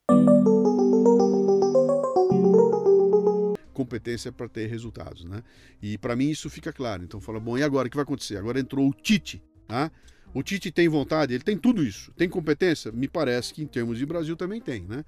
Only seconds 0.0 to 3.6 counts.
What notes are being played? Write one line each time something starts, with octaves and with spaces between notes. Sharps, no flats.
D#3 G3 B3 D5
D5
A4
G#4
G4
A4
A#4
G4
G4
G4
G4
C5
C#5
C5
F#4
C#3 F#3 A3 G4
G4
A4
A#4
G#4
G4
G4
G#4
G#4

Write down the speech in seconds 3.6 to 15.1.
competência para ter resultados, né? E para mim isso fica claro. Então fala, bom, e agora o que vai acontecer? Agora entrou o Tite, tá? O Tite tem vontade, ele tem tudo isso. Tem competência? Me parece que em termos de Brasil também tem, né?